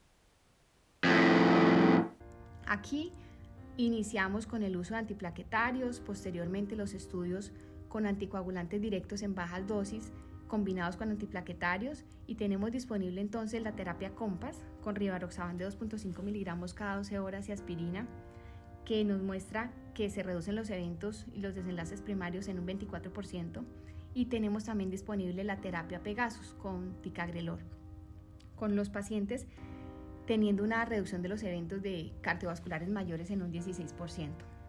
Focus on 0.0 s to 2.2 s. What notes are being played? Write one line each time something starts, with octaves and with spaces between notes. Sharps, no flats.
F2 A2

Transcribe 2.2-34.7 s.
Aquí iniciamos con el uso de antiplaquetarios, posteriormente los estudios con anticoagulantes directos en bajas dosis combinados con antiplaquetarios y tenemos disponible entonces la terapia COMPAS con rivaroxaban de 2.5 miligramos cada 12 horas y aspirina que nos muestra que se reducen los eventos y los desenlaces primarios en un 24% y tenemos también disponible la terapia Pegasus con ticagrelor con los pacientes teniendo una reducción de los eventos de cardiovasculares mayores en un 16%.